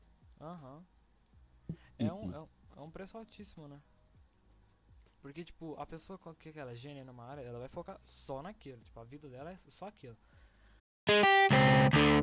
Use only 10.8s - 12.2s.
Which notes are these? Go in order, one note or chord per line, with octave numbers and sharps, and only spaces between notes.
G#3
G4
C#2 C4
D2 D3